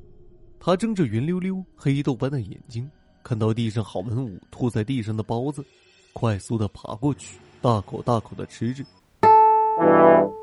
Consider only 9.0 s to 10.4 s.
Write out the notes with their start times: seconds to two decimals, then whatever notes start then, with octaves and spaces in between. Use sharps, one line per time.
9.23 A4
9.79 G2 B2 E3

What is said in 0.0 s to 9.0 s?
它睁着圆溜溜、黑豆般的眼睛。看到地上郝文武吐在地上的包子，快速的爬过去，大口大口的吃着，